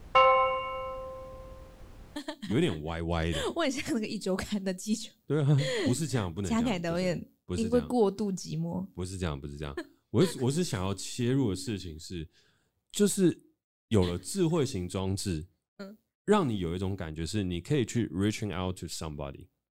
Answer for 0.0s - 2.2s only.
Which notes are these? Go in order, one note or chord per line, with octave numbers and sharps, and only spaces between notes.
C5 G5 C6 E6 C#7 F7